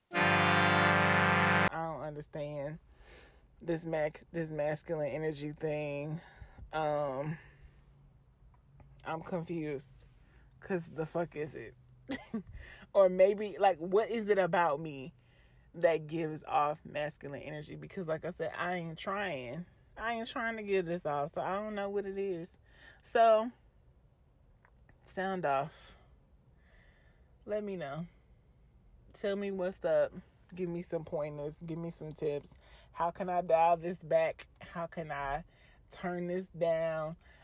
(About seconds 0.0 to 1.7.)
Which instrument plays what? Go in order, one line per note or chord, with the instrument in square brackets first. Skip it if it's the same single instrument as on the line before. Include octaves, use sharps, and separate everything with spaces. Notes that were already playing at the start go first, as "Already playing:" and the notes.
[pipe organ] G2 D3 F3 F4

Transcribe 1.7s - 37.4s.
I don't understand this mac this masculine energy thing. Um I'm confused. Cause the fuck is it? or maybe like what is it about me that gives off masculine energy because like I said, I ain't trying. I ain't trying to give this off, so I don't know what it is. So sound off. Let me know. Tell me what's up. Give me some pointers. Give me some tips. How can I dial this back? How can I turn this down?